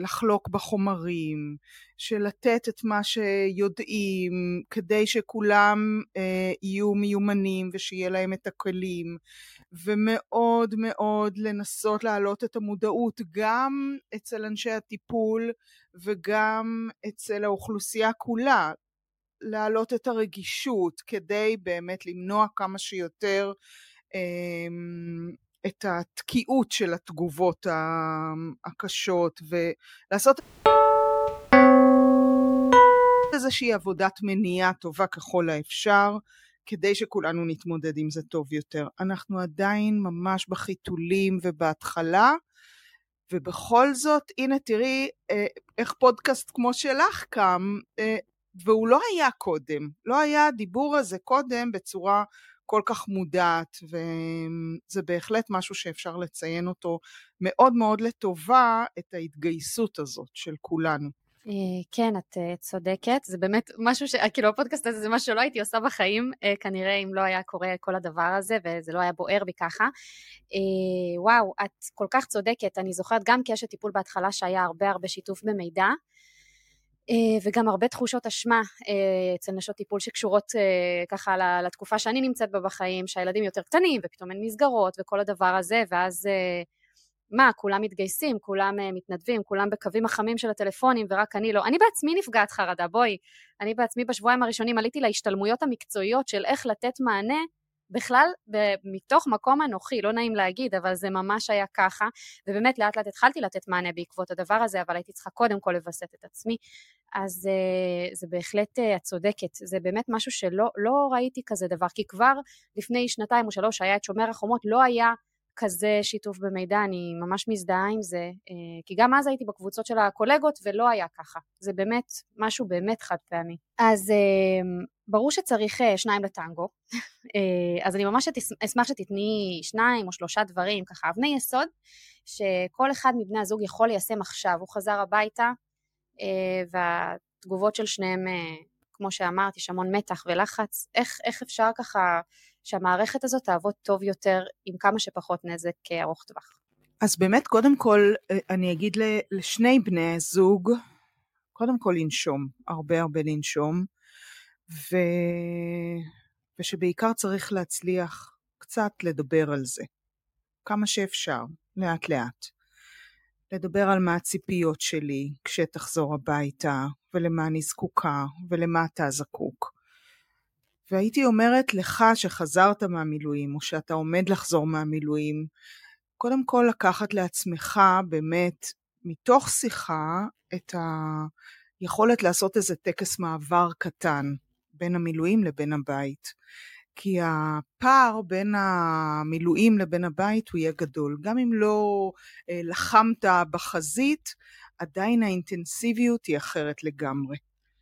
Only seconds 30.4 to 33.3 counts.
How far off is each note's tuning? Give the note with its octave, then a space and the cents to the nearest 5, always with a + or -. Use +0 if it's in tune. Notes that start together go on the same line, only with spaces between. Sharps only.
A4 -10 D5 -40
C4 -25 C#5 -10
B4 +0 B5 -5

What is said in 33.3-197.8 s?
איזושהי עבודת מניעה טובה ככל האפשר כדי שכולנו נתמודד עם זה טוב יותר. אנחנו עדיין ממש בחיתולים ובהתחלה ובכל זאת הנה תראי אה, איך פודקאסט כמו שלך קם אה, והוא לא היה קודם, לא היה הדיבור הזה קודם בצורה כל כך מודעת, וזה בהחלט משהו שאפשר לציין אותו מאוד מאוד לטובה, את ההתגייסות הזאת של כולנו. אה, כן, את אה, צודקת, זה באמת משהו ש... כאילו הפודקאסט הזה זה משהו שלא הייתי עושה בחיים, אה, כנראה אם לא היה קורה כל הדבר הזה וזה לא היה בוער בי ככה. וואו, את כל כך צודקת, אני זוכרת גם כאשת טיפול בהתחלה שהיה הרבה הרבה שיתוף במידע, וגם הרבה תחושות אשמה אה, אצל נשות טיפול שקשורות אה, ככה לתקופה שאני נמצאת בה בחיים, שהילדים יותר קטנים ופתאום אין מסגרות וכל הדבר הזה, ואז מה, כולם מתגייסים, כולם מתנדבים, כולם בקווים החמים של הטלפונים ורק אני לא. אני בעצמי נפגעת חרדה, בואי, אני בעצמי בשבועיים הראשונים עליתי להשתלמויות המקצועיות של איך לתת מענה בכלל מתוך מקום אנוכי, לא נעים להגיד, אבל זה ממש היה ככה, ובאמת לאט לאט התחלתי לתת מענה בעקבות הדבר הזה, אבל הייתי צריכה קודם כל לווסת את עצמי, אז uh, זה בהחלט, uh, את צודקת, זה באמת משהו שלא לא ראיתי כזה דבר, כי כבר לפני שנתיים או שלוש היה את שומר החומות, לא היה כזה שיתוף במידע, אני ממש מזדהה עם זה, uh, כי גם אז הייתי בקבוצות של הקולגות ולא היה ככה, זה באמת משהו באמת חד פעמי. אז uh, ברור שצריך uh, שניים לטנגו, אז אני ממש אשמח שתתני שניים או שלושה דברים, ככה אבני יסוד, שכל אחד מבני הזוג יכול ליישם עכשיו, הוא חזר הביתה, והתגובות של שניהם, כמו שאמרת, יש המון מתח ולחץ, איך, איך אפשר ככה שהמערכת הזאת תעבוד טוב יותר עם כמה שפחות נזק ארוך טווח. אז באמת, קודם כל, אני אגיד לשני בני הזוג, קודם כל לנשום, הרבה הרבה לנשום, ו... ושבעיקר צריך להצליח קצת לדבר על זה, כמה שאפשר, לאט לאט. לדבר על מה הציפיות שלי כשתחזור הביתה, ולמה אני זקוקה, ולמה אתה זקוק. והייתי אומרת לך שחזרת מהמילואים, או שאתה עומד לחזור מהמילואים, קודם כל לקחת לעצמך באמת, מתוך שיחה, את היכולת לעשות איזה טקס מעבר קטן בין המילואים לבין הבית. כי הפער בין המילואים לבין הבית הוא יהיה גדול. גם אם לא אה, לחמת בחזית, עדיין האינטנסיביות היא אחרת לגמרי.